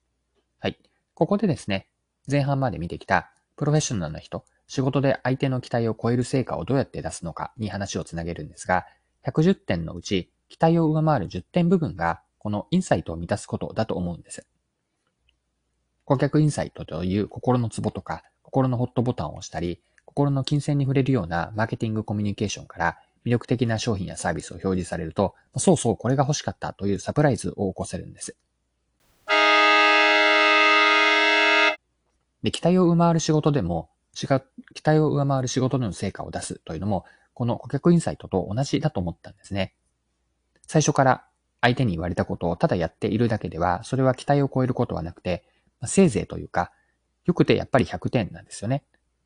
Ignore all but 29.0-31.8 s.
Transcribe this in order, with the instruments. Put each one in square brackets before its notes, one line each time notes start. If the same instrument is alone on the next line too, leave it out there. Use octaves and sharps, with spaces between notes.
[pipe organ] D#4 G#4 E5 F5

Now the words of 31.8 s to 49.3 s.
で、期待を上回る仕事でも、期待を上回る仕事での成果を出すというのも、この顧客インサイトと同じだと思ったんですね。最初から相手に言われたことをただやっているだけでは、それは期待を超えることはなくて、せいぜいというか、よくてやっぱり100点なんですよね。